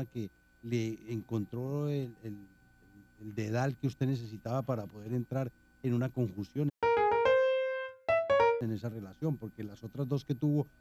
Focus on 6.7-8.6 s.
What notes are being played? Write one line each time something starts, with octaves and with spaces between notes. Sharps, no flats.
A#4
G#4
A#4
C5
E5
C#5
A#4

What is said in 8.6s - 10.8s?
en esa relación, porque las otras dos que tuvo